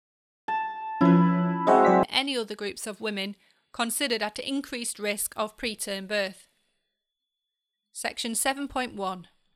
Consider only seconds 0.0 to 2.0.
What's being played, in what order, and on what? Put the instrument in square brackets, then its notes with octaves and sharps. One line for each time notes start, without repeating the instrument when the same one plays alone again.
[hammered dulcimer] A5
[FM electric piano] F3 C#4 [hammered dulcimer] E4 B4
[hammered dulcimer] G#3 C4 F#4 [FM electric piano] D#5 E5 F#5
[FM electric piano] F#3 D5 B6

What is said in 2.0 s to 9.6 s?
any other groups of women considered at increased risk of preterm birth? Section 7.1